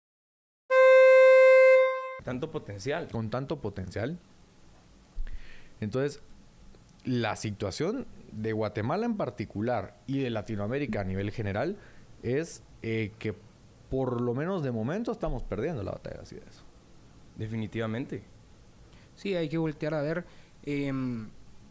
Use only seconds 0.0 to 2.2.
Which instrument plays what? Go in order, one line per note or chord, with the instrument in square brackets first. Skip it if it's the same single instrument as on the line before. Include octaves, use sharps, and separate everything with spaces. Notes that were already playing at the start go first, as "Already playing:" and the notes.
[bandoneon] C5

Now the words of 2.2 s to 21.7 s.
Tanto potencial. con tanto potencial. Entonces, la situación de Guatemala en particular y de Latinoamérica a nivel general es eh, que por lo menos de momento estamos perdiendo la batalla de las ideas. Definitivamente. Sí, hay que voltear a ver, em,